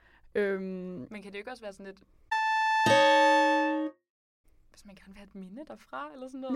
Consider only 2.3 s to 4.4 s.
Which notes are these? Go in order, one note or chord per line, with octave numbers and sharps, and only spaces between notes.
A5
D#4 C#5